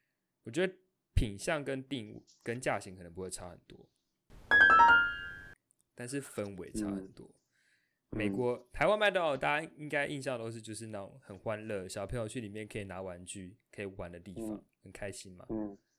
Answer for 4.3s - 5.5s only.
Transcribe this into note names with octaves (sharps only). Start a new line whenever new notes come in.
G#6
G6
E6
A#5
F6